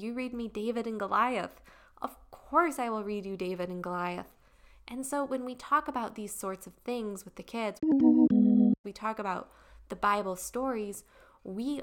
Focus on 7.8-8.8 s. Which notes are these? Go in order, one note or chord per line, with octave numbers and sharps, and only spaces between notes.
D#4
C#4
B3 D#4
G#3 B3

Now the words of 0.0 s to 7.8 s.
you read me David and Goliath? Of course, I will read you David and Goliath. And so when we talk about these sorts of things with the kids,